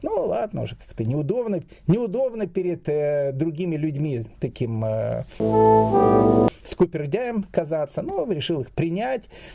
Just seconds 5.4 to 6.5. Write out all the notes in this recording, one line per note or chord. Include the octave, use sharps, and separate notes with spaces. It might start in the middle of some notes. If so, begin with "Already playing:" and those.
Already playing: A1 A2 E3 A3
A4
B1 A2 G3 B3 G4